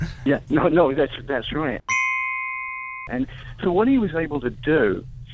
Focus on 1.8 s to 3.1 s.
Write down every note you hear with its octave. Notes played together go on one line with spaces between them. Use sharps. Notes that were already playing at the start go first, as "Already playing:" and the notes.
C6 C7 C#7 D#7